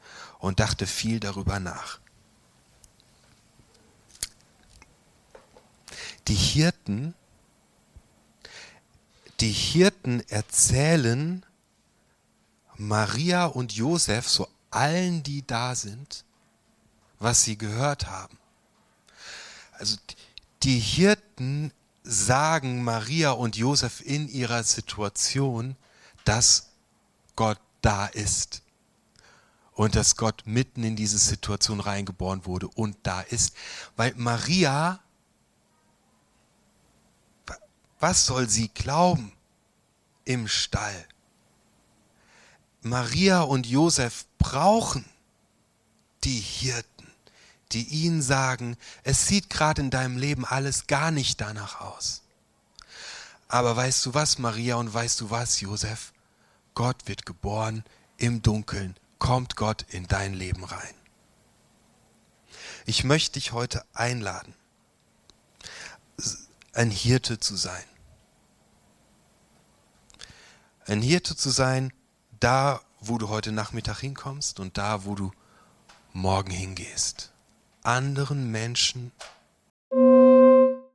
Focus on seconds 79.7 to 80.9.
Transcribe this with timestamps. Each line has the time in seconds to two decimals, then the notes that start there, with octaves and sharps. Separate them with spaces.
79.93 B3 C5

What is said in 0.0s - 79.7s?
und dachte viel darüber nach. Die Hirten, die Hirten erzählen Maria und Josef, so allen, die da sind, was sie gehört haben. Also die Hirten sagen Maria und Josef in ihrer Situation, dass Gott da ist und dass Gott mitten in diese Situation reingeboren wurde und da ist. Weil Maria, was soll sie glauben im Stall? Maria und Josef brauchen die Hirten, die ihnen sagen, es sieht gerade in deinem Leben alles gar nicht danach aus. Aber weißt du was, Maria, und weißt du was, Josef? Gott wird geboren im Dunkeln, kommt Gott in dein Leben rein. Ich möchte dich heute einladen, ein Hirte zu sein. Ein Hirte zu sein, da, wo du heute Nachmittag hinkommst und da, wo du morgen hingehst. Anderen Menschen